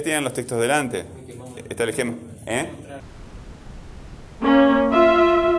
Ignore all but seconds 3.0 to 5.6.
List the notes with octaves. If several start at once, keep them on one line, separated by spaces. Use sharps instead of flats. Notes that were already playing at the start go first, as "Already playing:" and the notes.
A#3 C#4
F4 E5